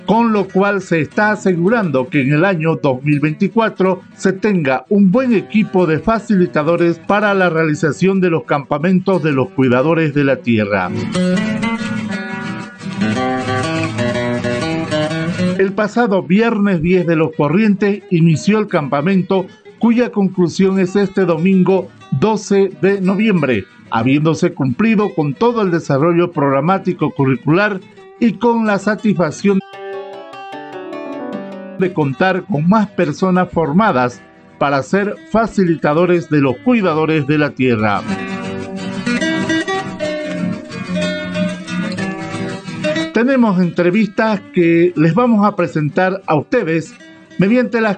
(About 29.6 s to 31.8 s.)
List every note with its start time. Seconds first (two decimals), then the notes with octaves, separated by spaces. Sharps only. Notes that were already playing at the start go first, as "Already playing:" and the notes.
Already playing: G4
29.73 G3
29.93 C#4
30.13 E4
30.33 G4
30.52 D3 D4
30.73 F#3 F#4
30.83 E4
30.92 A3 D4
31.06 C#4
31.12 D3
31.19 B3
31.32 D3 G3
31.52 F#3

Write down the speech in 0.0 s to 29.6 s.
con lo cual se está asegurando que en el año 2024 se tenga un buen equipo de facilitadores para la realización de los campamentos de los cuidadores de la tierra. El pasado viernes 10 de los Corrientes inició el campamento cuya conclusión es este domingo 12 de noviembre, habiéndose cumplido con todo el desarrollo programático curricular y con la satisfacción